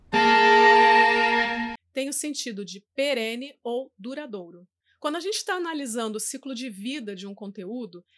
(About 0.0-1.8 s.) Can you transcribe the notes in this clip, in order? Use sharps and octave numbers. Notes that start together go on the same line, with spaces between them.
A#3 G#4 A5 A#5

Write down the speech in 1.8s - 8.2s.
tem o sentido de perene ou duradouro. Quando a gente está analisando o ciclo de vida de um conteúdo,